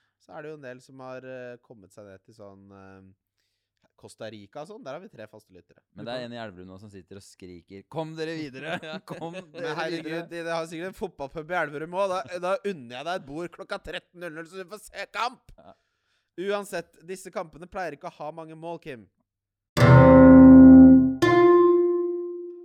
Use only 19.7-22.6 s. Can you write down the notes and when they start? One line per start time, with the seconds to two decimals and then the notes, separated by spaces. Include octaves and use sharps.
19.77 E2 C3
21.22 F4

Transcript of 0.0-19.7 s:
Så er det jo en del som har uh, kommet seg ned til sånn Costa Rica og sånn. Der har vi tre faste lyttere. Men det er en i Elverum nå som sitter og skriker 'Kom dere videre! Kom Men dere herregud, videre!' de, har sikkert en fotballpub i Elverum òg. Da, da unner jeg deg et bord klokka 13.00, så du får se kamp! Ja. Uansett, disse kampene pleier ikke å ha mange mål, Kim.